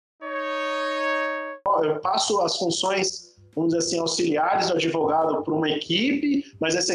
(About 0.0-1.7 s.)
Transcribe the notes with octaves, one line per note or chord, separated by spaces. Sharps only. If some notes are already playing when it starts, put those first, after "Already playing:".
D#4 C#5